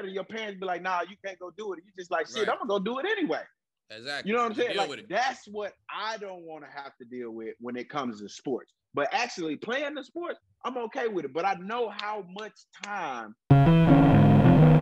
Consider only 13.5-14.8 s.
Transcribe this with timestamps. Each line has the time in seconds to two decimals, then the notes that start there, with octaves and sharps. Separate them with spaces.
13.51 C#3
13.66 E3
13.87 D3 E3 A#3 C#4
14.12 G#2 D3
14.42 E1 C3 F3
14.58 D#3 B3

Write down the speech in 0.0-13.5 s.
And your parents be like, nah, you can't go do it. You just like, shit, right. I'm gonna go do it anyway. Exactly. You know what I'm saying? Like that's what I don't want to have to deal with when it comes to sports. But actually playing the sport, I'm okay with it. But I know how much time